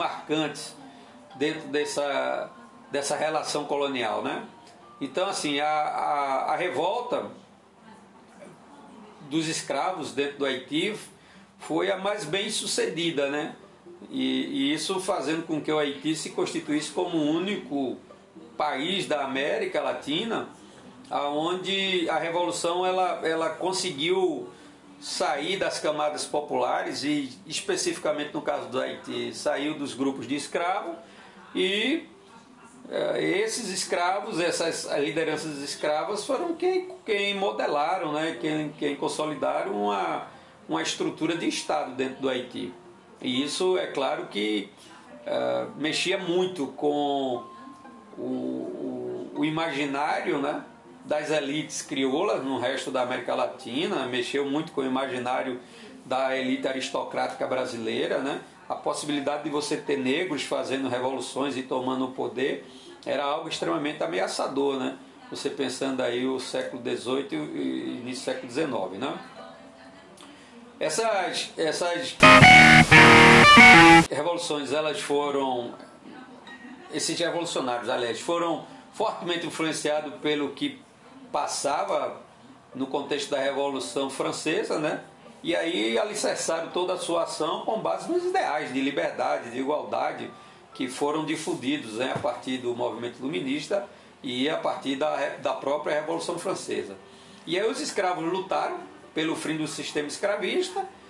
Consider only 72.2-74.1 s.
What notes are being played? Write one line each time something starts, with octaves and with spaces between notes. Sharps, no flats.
C4 D#5
D#2 F#5
A#2 D#3
D5
A#3 F#5
E3